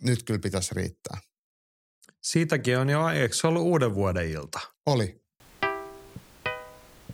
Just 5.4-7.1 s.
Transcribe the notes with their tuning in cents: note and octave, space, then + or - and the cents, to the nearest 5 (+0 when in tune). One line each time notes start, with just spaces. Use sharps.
E4 -15 G4 +0
B4 +15 D#5 +0 G5 +0